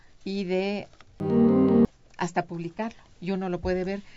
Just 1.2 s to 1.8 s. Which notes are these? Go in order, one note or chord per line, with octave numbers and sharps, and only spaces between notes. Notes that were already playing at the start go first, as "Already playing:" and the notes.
Already playing: G2 D#3
A#3
C4
A#3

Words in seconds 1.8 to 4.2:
hasta publicarlo. Y uno lo puede ver,